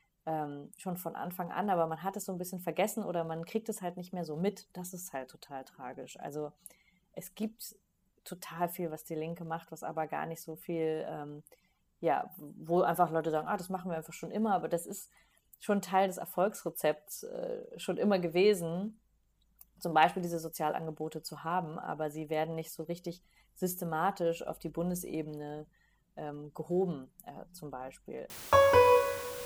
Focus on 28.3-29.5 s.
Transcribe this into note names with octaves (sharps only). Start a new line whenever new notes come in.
C#5
B4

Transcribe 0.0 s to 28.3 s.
ähm, schon von Anfang an, aber man hat es so ein bisschen vergessen oder man kriegt es halt nicht mehr so mit. Das ist halt total tragisch. Also es gibt total viel, was die Linke macht, was aber gar nicht so viel, ähm, ja, wo einfach Leute sagen, ah, das machen wir einfach schon immer, aber das ist schon Teil des Erfolgsrezepts äh, schon immer gewesen, zum Beispiel diese Sozialangebote zu haben, aber sie werden nicht so richtig systematisch auf die Bundesebene ähm, gehoben, äh, zum Beispiel.